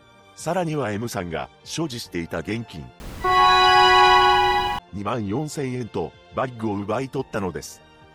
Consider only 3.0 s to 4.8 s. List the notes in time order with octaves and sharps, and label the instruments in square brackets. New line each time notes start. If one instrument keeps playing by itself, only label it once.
[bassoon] F#4 [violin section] G#5 B5